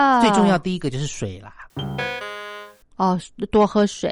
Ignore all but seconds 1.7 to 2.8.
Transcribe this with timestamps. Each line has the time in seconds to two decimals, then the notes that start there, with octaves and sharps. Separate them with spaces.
1.77 C#2 G3 G7
1.98 B3 C5 G#6
2.21 G#3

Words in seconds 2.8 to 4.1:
哦，多喝水。